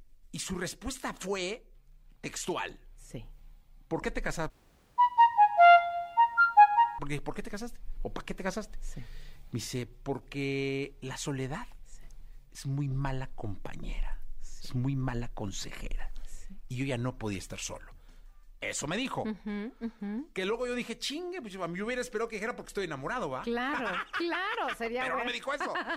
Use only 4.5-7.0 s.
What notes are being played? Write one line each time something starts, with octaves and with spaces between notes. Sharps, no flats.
B5
A#5
G#5
F5
A#5
F6
G#5
A#5